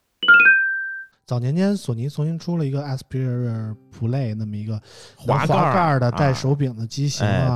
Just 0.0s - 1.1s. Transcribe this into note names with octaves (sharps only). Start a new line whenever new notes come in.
F#7
F6
E7
D#7
G6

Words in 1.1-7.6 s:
早年间，索尼重新出了一个 Xperia Play 那么一个 滑滑盖儿的啊带手柄的机型哎，啊。